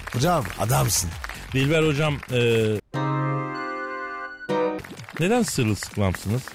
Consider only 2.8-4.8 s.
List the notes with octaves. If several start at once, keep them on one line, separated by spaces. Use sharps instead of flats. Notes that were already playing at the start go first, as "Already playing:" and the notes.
C#3 C4 D#4 F4 G4 C5
F#6
F#3 G3 D#4 F4 G4 B4 G5